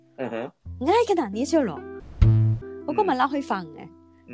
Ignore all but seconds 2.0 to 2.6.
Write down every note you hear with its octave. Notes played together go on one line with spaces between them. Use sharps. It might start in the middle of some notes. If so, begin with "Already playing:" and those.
A2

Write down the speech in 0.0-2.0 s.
อ่าฮะง่ายขนาดนี้เชียวเหรอ